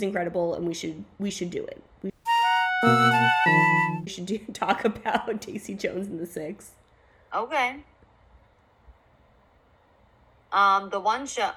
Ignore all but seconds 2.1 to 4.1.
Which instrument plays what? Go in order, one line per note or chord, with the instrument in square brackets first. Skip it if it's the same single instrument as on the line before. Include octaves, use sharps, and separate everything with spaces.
[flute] A#5
[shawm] F#5
[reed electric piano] B2 A#3 [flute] E6
[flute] A5
[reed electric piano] D#3 F3 [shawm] B5